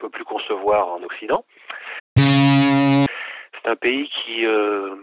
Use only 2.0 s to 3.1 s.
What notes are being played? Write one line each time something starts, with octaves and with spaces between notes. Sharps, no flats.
C#3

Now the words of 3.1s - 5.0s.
C'est un pays qui, euh,